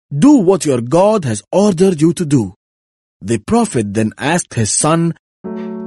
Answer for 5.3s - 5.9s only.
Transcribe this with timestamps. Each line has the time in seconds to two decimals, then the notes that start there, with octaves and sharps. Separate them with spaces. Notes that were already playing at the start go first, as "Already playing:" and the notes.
5.44 F#3 A3